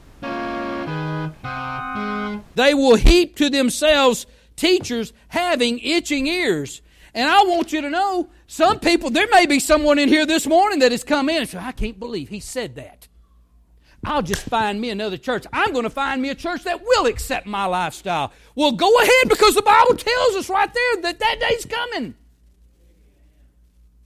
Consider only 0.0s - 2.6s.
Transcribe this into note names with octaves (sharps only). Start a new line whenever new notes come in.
A#3 C#4 F4 C#5
D#3 G#4 B4
C3 C4 F#5 D#6
G#3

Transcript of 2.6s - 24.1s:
They will heap to themselves teachers having itching ears. And I want you to know, some people, there may be someone in here this morning that has come in and said, I can't believe he said that. I'll just find me another church. I'm going to find me a church that will accept my lifestyle. Well, go ahead because the Bible tells us right there that that day's coming.